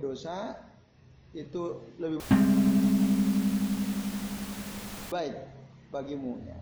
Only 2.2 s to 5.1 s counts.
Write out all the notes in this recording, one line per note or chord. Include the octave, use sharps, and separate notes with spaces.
G3 G#3 C4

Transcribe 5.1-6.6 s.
baik bagimu ya,